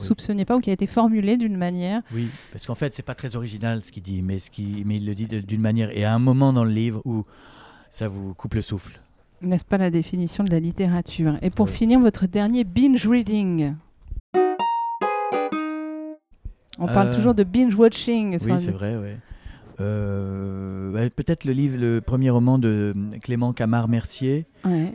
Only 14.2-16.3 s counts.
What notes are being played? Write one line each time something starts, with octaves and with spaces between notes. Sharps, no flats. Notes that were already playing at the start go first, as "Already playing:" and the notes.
D#4 F#4
A#5
G#4 B4 C5 G#5
D4 G#4 B4 G5
D#4